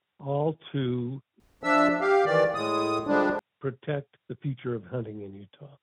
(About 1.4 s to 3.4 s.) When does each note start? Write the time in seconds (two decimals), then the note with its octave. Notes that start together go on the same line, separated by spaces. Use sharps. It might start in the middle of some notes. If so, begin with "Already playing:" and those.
1.64 F3 D4 E5 E6
2.01 G4 F5
2.25 D#3 E3 D5
2.55 A2 G#3 D#6
3.07 D3 F3 G3 G#3 D4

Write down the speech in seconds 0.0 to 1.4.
all to